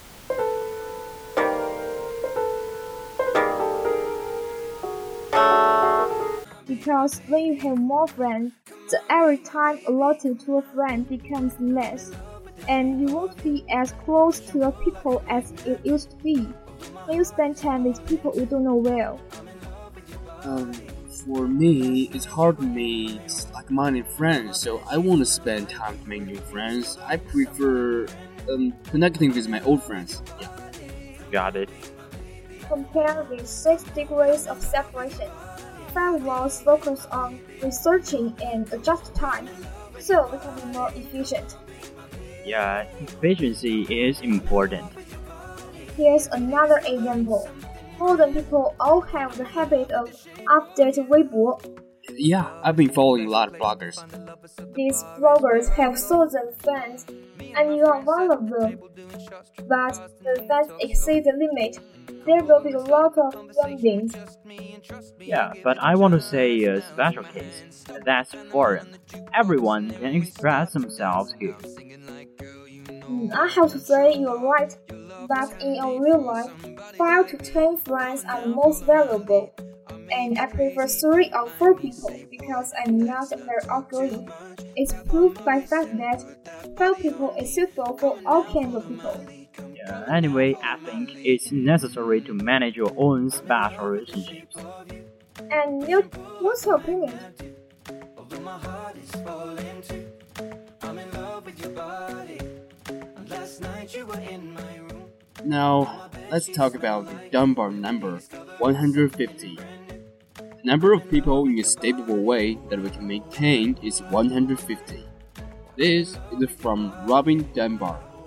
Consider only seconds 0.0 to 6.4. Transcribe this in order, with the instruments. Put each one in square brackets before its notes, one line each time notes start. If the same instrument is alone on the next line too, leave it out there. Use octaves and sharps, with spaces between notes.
[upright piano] C5
A4 B4
[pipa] D#3 G3 A#3 [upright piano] A#4 C5
[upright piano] C5
A4 B4
C5
B4
[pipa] D#3 G3 A#3 [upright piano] G#4 A#4
[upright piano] G#4
G4 A4
G#4 A#4
F#4 G#4
[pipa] D3 F#3 A3 [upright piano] G#4
[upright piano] A4
F#4 G#4
F#4 G#4
A#4
A4
G#4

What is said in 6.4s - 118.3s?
Because when you have more friends, the every time allotted to a friend becomes less, and you won't be as close to your people as it used to be. When you spend time with people you don't know well, Um, for me, it's hard to meet like-minded friends, so I want to spend time to make new friends. I prefer um, connecting with my old friends. Yeah. Got it. compare with six degrees of separation. Five laws focus on researching and adjust time. so we can be more efficient. Yeah, efficiency is important. Here's another example. Modern people all have the habit of updating Weibo. Yeah, I've been following a lot of bloggers. These bloggers have thousands of fans, and you are one of them. But the fans exceed the limit. There will be a lot of fundings. Yeah, but I want to say a special case. That's forum. Everyone can express themselves here. Mm, I have to say you're right, but in a real life, 5 to 10 friends are the most valuable. And I prefer 3 or 4 people because I'm not very outgoing. It's proved by fact that 5 people is suitable for all kinds of people. Yeah, anyway, I think it's necessary to manage your own special relationships. And Newt, what's your opinion? Now, let's talk about the Dunbar number 150. The number of people in a stable way that we can maintain is 150. This is from Robin Dunbar,